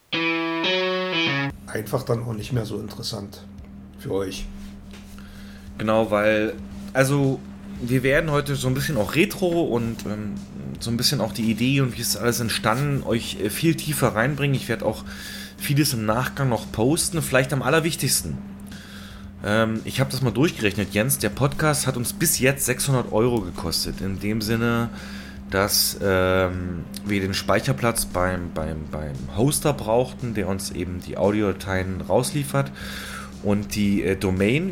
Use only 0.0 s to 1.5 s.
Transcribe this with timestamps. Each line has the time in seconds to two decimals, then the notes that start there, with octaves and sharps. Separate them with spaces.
0.15 E3
0.64 F#3
1.12 E3
1.28 C#3